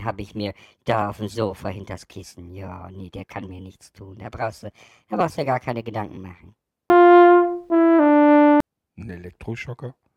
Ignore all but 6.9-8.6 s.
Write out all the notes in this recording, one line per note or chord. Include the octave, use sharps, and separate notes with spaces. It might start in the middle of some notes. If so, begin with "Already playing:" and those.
Already playing: F4
E4
D4